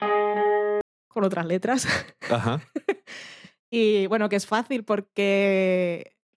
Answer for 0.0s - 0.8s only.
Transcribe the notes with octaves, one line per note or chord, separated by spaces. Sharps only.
G#3 G#4
G#3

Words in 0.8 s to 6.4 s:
con otras letras. Ajá. y bueno, que es fácil porque